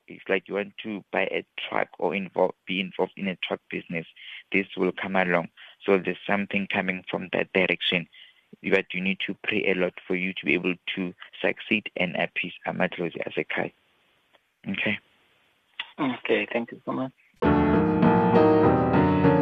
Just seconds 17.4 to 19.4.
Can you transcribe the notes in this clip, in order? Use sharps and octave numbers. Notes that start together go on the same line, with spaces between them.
E1 D2 D3 F3 A3
G#2 F3 A#3
B1 A2 F3 A#3
A2 F#3 A#3 D#4
E2 B2 G3 C4
F#2 D3 F#3
D3 F3 A#3 C#4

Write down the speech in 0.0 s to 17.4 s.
It's like you want to buy a truck or involve, be involved in a truck business. This will come along. So there's something coming from that direction. But you need to pray a lot for you to be able to succeed and appease Amadlozi as a Kai. Okay. Okay, thank you so much.